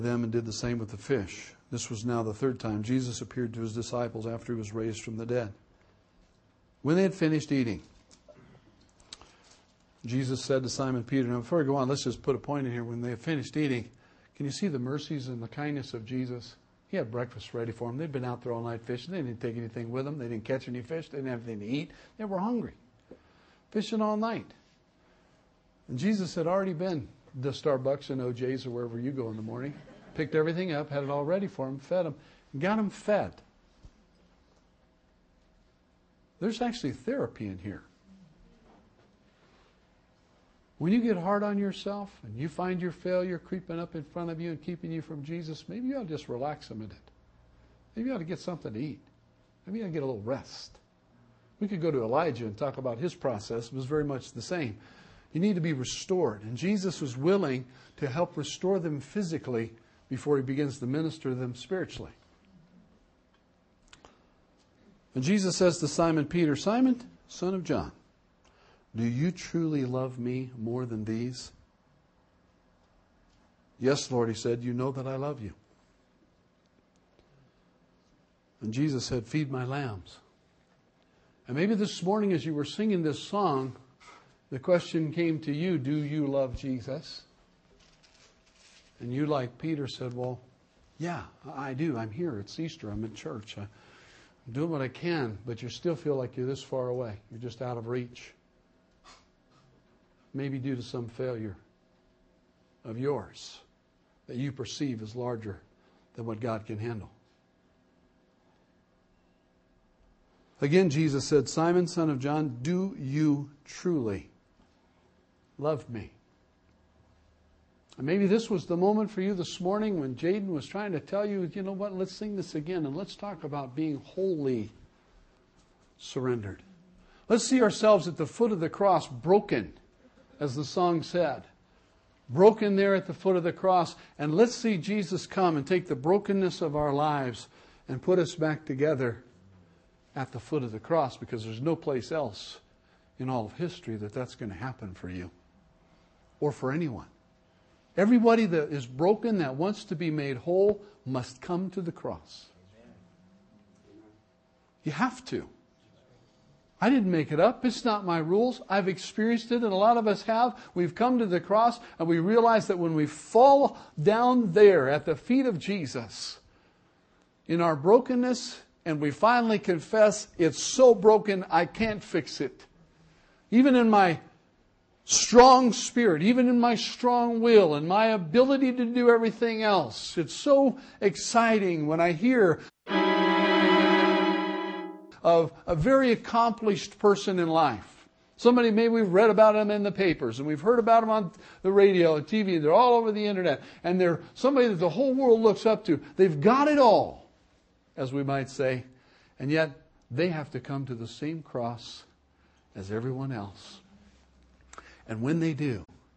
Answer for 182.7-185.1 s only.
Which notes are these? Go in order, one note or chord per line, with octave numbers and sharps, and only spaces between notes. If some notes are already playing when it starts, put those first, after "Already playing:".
F#3 G3 D#4 E4 G#5 B5